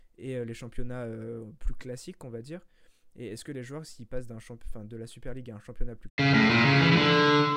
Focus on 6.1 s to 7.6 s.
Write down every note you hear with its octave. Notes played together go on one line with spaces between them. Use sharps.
C#3
A2
A#2
C#3
E3
E3
D3